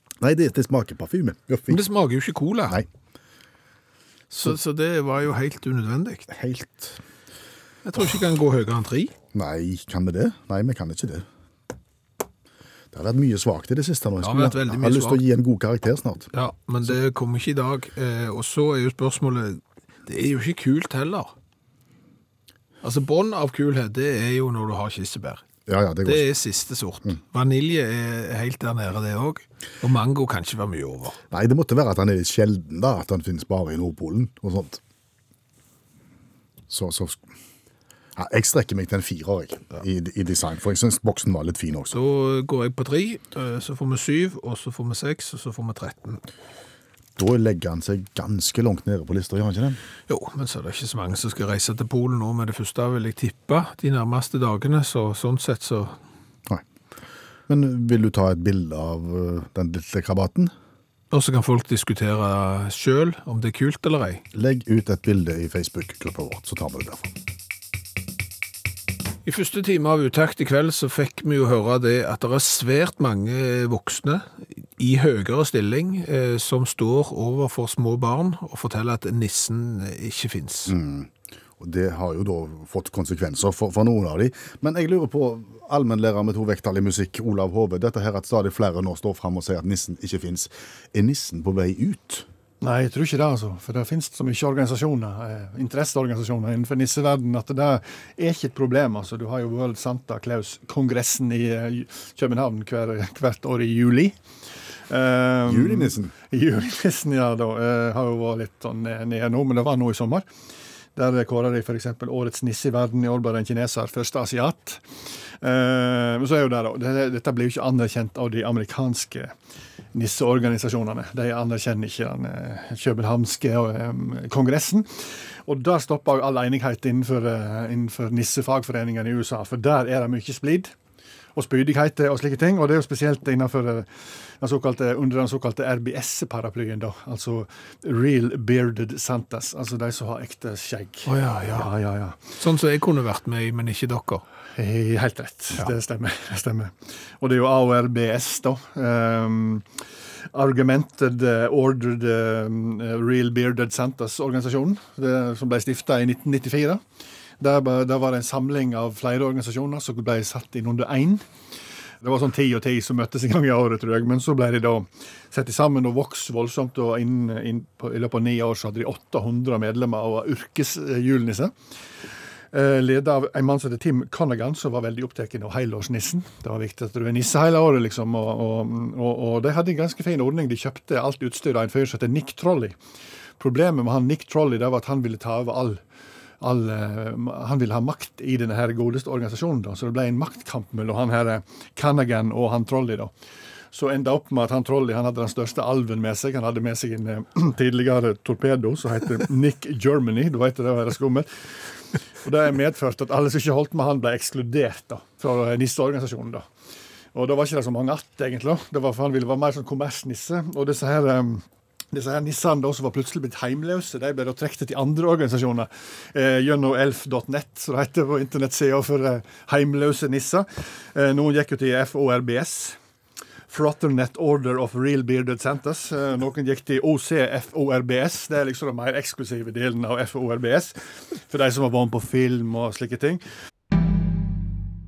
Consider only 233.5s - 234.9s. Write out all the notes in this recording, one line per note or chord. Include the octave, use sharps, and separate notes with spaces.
G1 E3 G3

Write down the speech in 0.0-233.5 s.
Nei, det, det smaker parfyme. Ja. Men det smaker jo ikke cola. Nei, Så, så det var jo helt unødvendig. helt Jeg tror ikke vi kan gå høyere enn tre. Nei, kan vi det? Nei, vi kan ikke det. Det har vært mye svakt i det siste. nå. Jeg skulle- veldig jeg har lyst til å gi en god karakter snart. Ja, men det kommer ikke i dag. Eh, og så er jo spørsmålet Det er jo ikke kult heller. Altså, bånd av kulhet, det er jo når du har kirsebær. Ja, ja, det Det er siste sort. Vanilje er helt der nede, det òg. Og mango kan ikke være mye over. Nei, det måtte være at han er litt sjelden, da. At han finnes bare i Nordpolen og sånt. Så, så ja, Jeg strekker meg til en firer jeg, i, i design, for jeg syns boksen var litt fin også. Så går jeg på tre, så får vi syv, og så får vi seks, og så får vi 13. Da legger han seg ganske langt nede på lista, gjør han ikke det? Jo, men så er det ikke så mange som skal reise til Polen nå med det første, vil jeg tippe, de nærmeste dagene. Så sånn sett så Nei. Men vil du ta et bilde av øh, den lille krabaten? Og så kan folk diskutere sjøl om det er kult eller ei. Legg ut et bilde i Facebook-gruppa vårt, så tar vi det derfra. I første time av Utakt i kveld så fikk vi jo høre det at det er svært mange voksne i høyere stilling eh, som står overfor små barn og forteller at nissen ikke fins. Og Det har jo da fått konsekvenser for, for noen av de. Men jeg lurer på, allmennlærer med to vekttall i musikk, Olav Hove, dette her at stadig flere nå står fram og sier at nissen ikke fins. Er nissen på vei ut? Nei, jeg tror ikke det, altså. For det finnes så mye organisasjoner, eh, interesseorganisasjoner innenfor nisseverdenen at det er ikke et problem. altså. Du har jo World Santa Claus-kongressen i eh, København hver, hvert år i juli. Um, Julenissen? Julenissen, ja, da, eh, har jo vært litt sånn ned ned nå, men det var nå i sommer. Der kåra de f.eks. årets nisse i verden i år bare en kineser, første asiat. Eh, men så er jo det, da. Dette blir jo ikke anerkjent av de amerikanske nisseorganisasjonene. De anerkjenner ikke den eh, københavnske eh, kongressen. Og der stopper all enighet innenfor, innenfor nissefagforeningene i USA, for der er det mye splid og spydighet og slike ting. Og det er jo spesielt innenfor eh, den såkalte, under den såkalte RBS-paraplyen, da. Altså Real Bearded Santas. Altså de som har ekte skjegg. Oh, ja, ja. Ja, ja. Sånn som jeg kunne vært med i, men ikke dere. Eh, Helt rett. Det stemmer. det stemmer. Og det er jo AORBS, da. Um, Argumented eh, Ordered Real Bearded Santas-organisasjonen, som ble stifta i 1994. Der, der var det en samling av flere organisasjoner som ble satt inn under én. Det var sånn ti og ti som møttes en gang i året, tror jeg. Men så ble de da satt sammen og vokst voldsomt. Og inn, inn på, i løpet av ni år så hadde de 800 medlemmer og var yrkesjulenisser. Eh, Ledet av en mann som heter Tim Conaghan, som var veldig opptatt av helårsnissen. Det var viktig at du er nisse hele året, liksom. Og, og, og, og de hadde en ganske fin ordning. De kjøpte alt utstyret av en fyr som heter Nick Trolley. Problemet med han Nick Trolley det var at han ville ta over all all, eh, han ville ha makt i denne her godeste organisasjonen, da, så det ble en maktkamp mellom han her eh, Canagan og han Trolley. da. Så enda opp med at han Trolley han hadde den største alven med seg. Han hadde med seg en eh, tidligere torpedo som heter Nick Germany. Du vet det var skummelt. Og Det medførte medført at alle som ikke holdt med han, ble ekskludert da, fra nisseorganisasjonen. da. Og da var ikke det så mange att, egentlig. Det var, for Han ville være mer sånn kommersnisse. Og disse her... eh, disse her nissene da, som var plutselig blitt heimløse, de ble da trukket til andre organisasjoner. Eh, gjennom elf.net, som det heter på internettsida for eh, heimløse nisser. Eh, noen gikk jo til FORBS. Frotternet Order of Real Bearded Santas. Eh, noen gikk til OCFORBS. Det er liksom den mer eksklusive delen av FORBS. For de som var vant på film og slike ting.